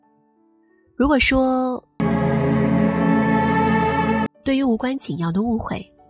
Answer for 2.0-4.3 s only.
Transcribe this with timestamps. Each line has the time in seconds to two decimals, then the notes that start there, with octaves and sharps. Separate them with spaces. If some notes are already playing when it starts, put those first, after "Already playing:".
Already playing: E2 C#3 F3 A3 C#4 G#4
2.80 A4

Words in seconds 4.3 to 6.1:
对于无关紧要的误会，